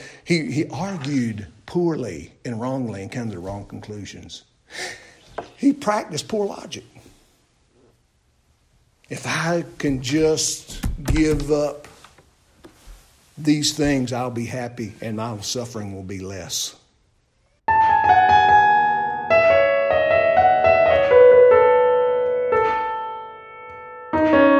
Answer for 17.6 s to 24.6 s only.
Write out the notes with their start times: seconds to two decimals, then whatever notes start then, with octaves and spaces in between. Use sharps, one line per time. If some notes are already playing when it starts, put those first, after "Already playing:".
17.68 A5
17.89 G#5
18.04 G#5
18.09 F#5
18.29 G#5
18.49 G#5
19.30 E5
19.50 C#5
19.90 D#5
20.11 E5
20.37 F#5
20.64 E5
20.86 D#5
20.90 C#5
21.11 B4
21.31 B4
21.51 A4
22.52 A4
24.13 D#4
24.33 C#4